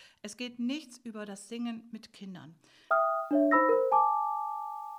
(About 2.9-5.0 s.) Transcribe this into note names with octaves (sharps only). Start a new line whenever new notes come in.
E5 G5 D#6 F6
D4 C#5 E5
D#4 C5 B5 E6 A#6
A#4 C5
G#5 A5 D6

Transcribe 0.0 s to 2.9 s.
Es geht nichts über das Singen mit Kindern.